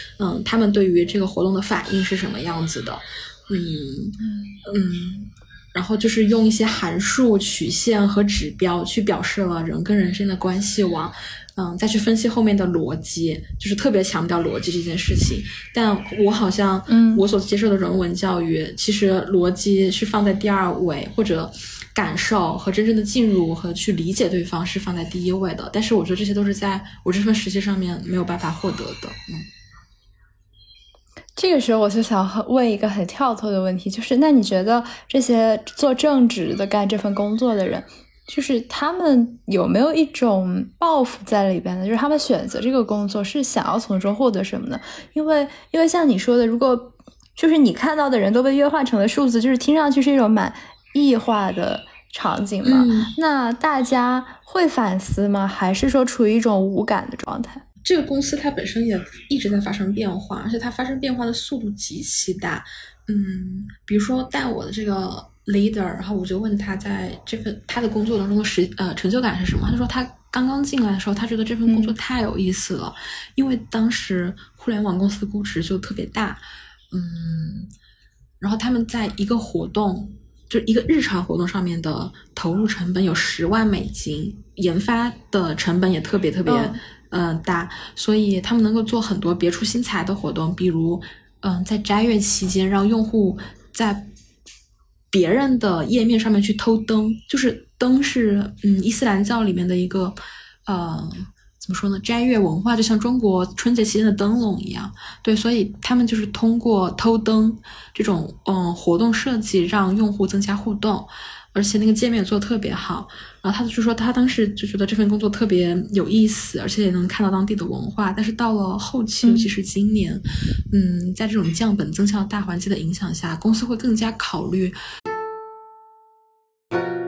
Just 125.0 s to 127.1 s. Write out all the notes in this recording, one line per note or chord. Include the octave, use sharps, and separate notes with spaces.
A4
B2 F3 F#4 A#4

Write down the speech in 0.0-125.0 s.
嗯，他们对于这个活动的反应是什么样子的，嗯。嗯。然后就是用一些函数、曲线和指标去表示了人跟人之间的关系网，嗯，再去分析后面的逻辑，就是特别强调逻辑这件事情。但我好像，嗯，我所接受的人文教育，其实逻辑是放在第二位，或者感受和真正的进入和去理解对方是放在第一位的。但是我觉得这些都是在我这份实习上面没有办法获得的，嗯。这个时候我就想问一个很跳脱的问题，就是那你觉得这些做正职的干这份工作的人，就是他们有没有一种抱负在里边呢？就是他们选择这个工作是想要从中获得什么呢？因为因为像你说的，如果就是你看到的人都被约化成了数字，就是听上去是一种蛮异化的场景嘛？那大家会反思吗？还是说处于一种无感的状态？这个公司它本身也一直在发生变化，而且它发生变化的速度极其大。嗯，比如说带我的这个 leader，然后我就问他在这份他的工作当中的实呃成就感是什么？他说他刚刚进来的时候，他觉得这份工作太有意思了，因为当时互联网公司的估值就特别大。嗯，然后他们在一个活动，就一个日常活动上面的投入成本有十万美金，研发的成本也特别特别。嗯，大，所以他们能够做很多别出心裁的活动，比如，嗯，在斋月期间让用户在别人的页面上面去偷灯，就是灯是嗯伊斯兰教里面的一个，呃，怎么说呢？斋月文化就像中国春节期间的灯笼一样，对，所以他们就是通过偷灯这种嗯活动设计，让用户增加互动。而且那个界面做的特别好，然后他就说他当时就觉得这份工作特别有意思，而且也能看到当地的文化。但是到了后期，尤其是今年，嗯，在这种降本增效的大环境的影响下，公司会更加考虑